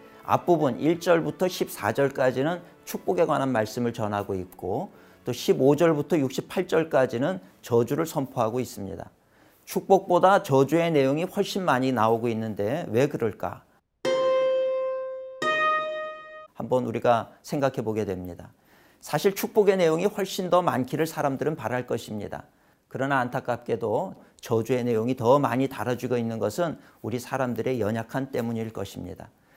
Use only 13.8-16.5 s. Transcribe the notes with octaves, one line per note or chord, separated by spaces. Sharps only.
C5
D#5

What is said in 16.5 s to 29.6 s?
한번 우리가 생각해 보게 됩니다. 사실 축복의 내용이 훨씬 더 많기를 사람들은 바랄 것입니다. 그러나 안타깝게도 저주의 내용이 더 많이 다뤄지고 있는 것은 우리 사람들의 연약한 때문일 것입니다.